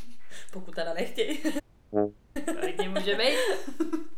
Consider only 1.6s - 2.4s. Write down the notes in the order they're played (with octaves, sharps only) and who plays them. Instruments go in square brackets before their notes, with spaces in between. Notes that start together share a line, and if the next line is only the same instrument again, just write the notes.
[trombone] G#2